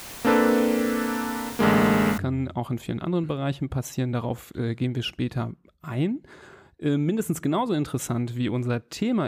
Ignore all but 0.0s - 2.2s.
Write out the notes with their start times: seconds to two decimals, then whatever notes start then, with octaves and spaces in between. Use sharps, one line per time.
0.25 A#3 C4 D4 A4 B4
1.59 A1 D3 G#3 A#3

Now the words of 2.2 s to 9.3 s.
kann auch in vielen anderen Bereichen passieren. Darauf äh, gehen wir später ein. Äh, Mindestens genauso interessant wie unser Thema